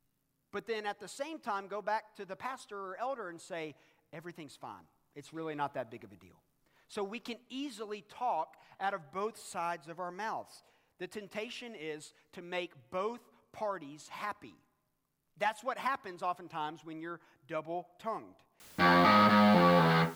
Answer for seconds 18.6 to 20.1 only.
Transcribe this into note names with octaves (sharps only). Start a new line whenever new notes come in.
F2
G#2
G#2
F2
E2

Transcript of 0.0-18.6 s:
but then at the same time go back to the pastor or elder and say, everything's fine. It's really not that big of a deal. So we can easily talk out of both sides of our mouths. The temptation is to make both parties happy. That's what happens oftentimes when you're double tongued.